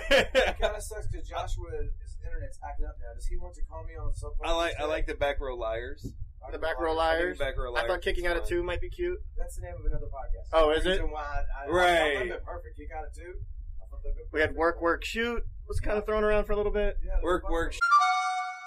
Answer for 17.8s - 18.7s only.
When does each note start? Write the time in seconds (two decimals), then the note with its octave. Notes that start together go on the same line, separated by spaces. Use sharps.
17.81 F6
17.90 D6
17.99 F#5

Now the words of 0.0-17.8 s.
It kind of sucks because Joshua, his internet's acting up now. Does he want to call me on the subphone? I like I like the back row liars. The back row I liars. the back row I thought kicking out of two might be cute. That's the name of another podcast. Oh, is it? reason Why I, I, Right. I thought perfect. Kick out of two. I thought that'd been We had work, work, shoot. Was kind of thrown around for a little bit. Yeah, Work, work, both.